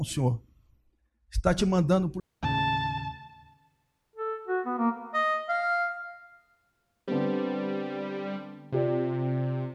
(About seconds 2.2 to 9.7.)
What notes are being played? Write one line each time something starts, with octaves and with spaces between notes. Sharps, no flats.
D#2 A2 C#3 A5
A4
F#4
B3
A#3
D#5
F5
D3 G3 B3 C4
C3 F4 G4 D5